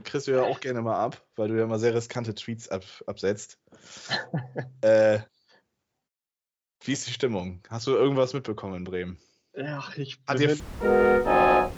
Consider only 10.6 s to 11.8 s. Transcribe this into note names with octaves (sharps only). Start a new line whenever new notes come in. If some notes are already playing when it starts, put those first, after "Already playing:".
G#3 B3 F#4 A#4
G1 F2 F#3 D#4 A4 G#5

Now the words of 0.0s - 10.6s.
kriegst du ja auch gerne mal ab, weil du ja immer sehr riskante Tweets ab, absetzt. äh, wie ist die Stimmung? Hast du irgendwas mitbekommen in Bremen? Ja, ich Hat dir, mich-